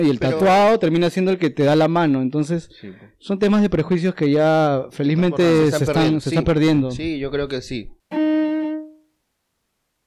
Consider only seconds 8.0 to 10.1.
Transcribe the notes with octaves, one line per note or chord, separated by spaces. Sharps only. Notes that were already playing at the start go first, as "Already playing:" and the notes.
D#4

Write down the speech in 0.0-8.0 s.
Y el Pero- tatuado termina siendo el que te da la mano, entonces Sí, pues. son temas de prejuicios que ya felizmente Se se, están se sí. están perdiendo. Sí, yo creo que sí.